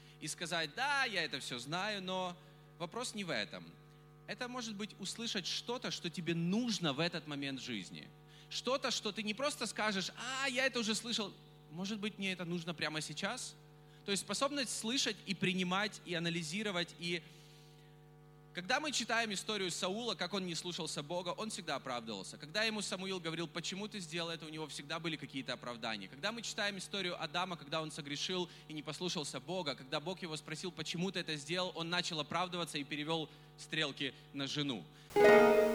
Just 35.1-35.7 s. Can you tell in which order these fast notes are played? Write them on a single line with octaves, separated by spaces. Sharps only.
G#4 B3 D#5 A#3 A4